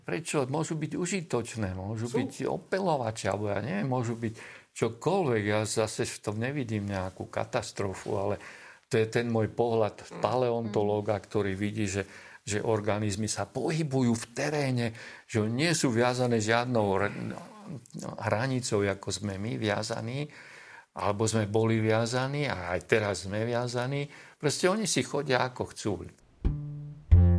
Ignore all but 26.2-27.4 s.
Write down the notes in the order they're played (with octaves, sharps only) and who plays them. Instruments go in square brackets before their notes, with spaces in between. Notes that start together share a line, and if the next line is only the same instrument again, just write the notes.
[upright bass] D3
F2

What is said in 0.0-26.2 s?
Prečo? Môžu byť užitočné, môžu Sú. byť opelovače, alebo ja neviem, môžu byť čokoľvek. Ja zase v tom nevidím nejakú katastrofu, ale to je ten môj pohľad paleontológa, ktorý vidí, že, že organizmy sa pohybujú v teréne, že nie sú viazané žiadnou hranicou, ako sme my viazaní, alebo sme boli viazaní a aj teraz sme viazaní. Proste oni si chodia ako chcú.